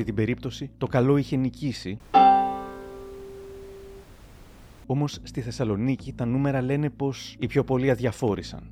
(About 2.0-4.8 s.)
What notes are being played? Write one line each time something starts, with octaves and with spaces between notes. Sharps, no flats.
G3 C4 G4 A4